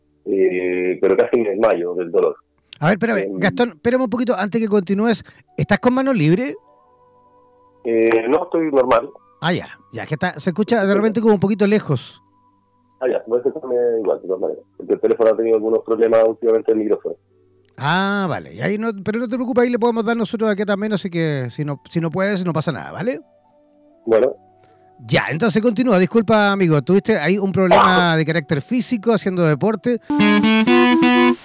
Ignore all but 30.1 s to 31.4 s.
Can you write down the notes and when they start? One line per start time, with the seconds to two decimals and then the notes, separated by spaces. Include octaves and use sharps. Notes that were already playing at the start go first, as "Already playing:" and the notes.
Already playing: D4
30.20 G#3
30.43 A3
30.67 B3 F4
30.90 E4
31.03 B3
31.14 F4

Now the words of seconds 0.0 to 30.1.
Eh, pero casi me desmayo del dolor. A ver, espérame, Em. Gastón, espérame un poquito antes que continúes. ¿Estás con mano libre? Eh, no, estoy normal. Ah, ya, ya, que está, se escucha de repente como un poquito lejos. Ah, ya, voy a escucharme igual, de todas maneras. Porque el teléfono ha tenido algunos problemas últimamente el micrófono. Ah, vale, y ahí no, pero no te preocupes, ahí le podemos dar nosotros aquí también, así que si no, si no puedes, no pasa nada, ¿vale? Bueno, Ya, entonces continúa, disculpa amigo, tuviste ahí un problema de carácter físico haciendo deporte.